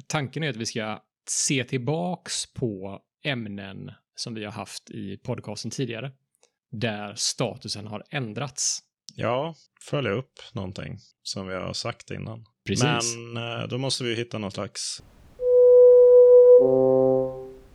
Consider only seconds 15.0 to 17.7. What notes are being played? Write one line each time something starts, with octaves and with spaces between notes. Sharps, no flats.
B4
C3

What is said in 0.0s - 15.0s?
tanken är att vi ska se tillbaks på ämnen som vi har haft i podcasten tidigare. Där statusen har ändrats. ja, följa upp någonting som vi har sagt innan. Precis. Men eh, då måste vi hitta någon slags